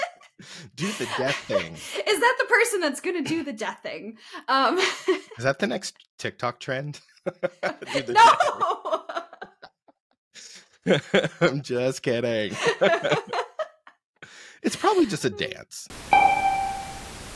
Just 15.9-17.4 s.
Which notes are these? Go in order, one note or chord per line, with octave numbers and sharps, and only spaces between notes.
G5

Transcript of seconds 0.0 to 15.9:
Do the death thing. Is that the person that's going to do the death thing? Um Is that the next TikTok trend? No. I'm just kidding. it's probably just a dance.